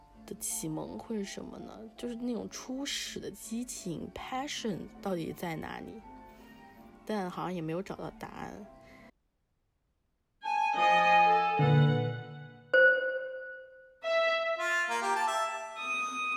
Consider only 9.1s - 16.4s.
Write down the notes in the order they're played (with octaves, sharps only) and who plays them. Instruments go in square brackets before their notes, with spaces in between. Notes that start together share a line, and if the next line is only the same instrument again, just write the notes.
[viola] G#5 [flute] A5
[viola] F3 D#5 [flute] G#5
[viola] A4
[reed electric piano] A#2 D3 [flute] B4 [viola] F#5
[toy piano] C5
[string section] E5
[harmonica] F4
A#3
G4
A5
E5
[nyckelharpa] D#6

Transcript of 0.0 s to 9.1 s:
的启蒙会是什么呢？就是那种初始的激情 passion 到底在哪里？但好像也没有找到答案。